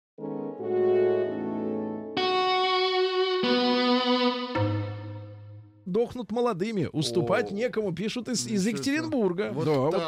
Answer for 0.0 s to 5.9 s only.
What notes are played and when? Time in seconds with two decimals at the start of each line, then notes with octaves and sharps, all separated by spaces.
0.18 D#3 G#3 B3 C#4 A4 A#4
0.60 A2 G#3 F#4
1.26 E2 A2 A3 C#4 D#4 A4
2.17 F#4
3.44 B3
4.55 G#2